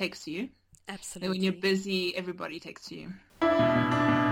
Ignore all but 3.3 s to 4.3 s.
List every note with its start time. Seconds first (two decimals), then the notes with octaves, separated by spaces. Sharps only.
3.42 D4 E4
3.59 B2
3.75 B2
3.91 D4
4.08 B2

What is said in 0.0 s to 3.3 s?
takes you? Absolutely. And when you're busy, everybody takes you.